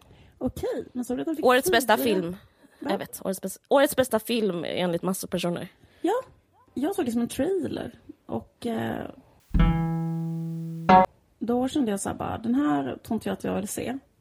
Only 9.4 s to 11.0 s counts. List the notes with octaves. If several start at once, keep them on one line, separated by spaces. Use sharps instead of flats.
F#3
E3
F#3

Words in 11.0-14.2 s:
då kände jag så här bara, den här tror inte jag att jag vill se.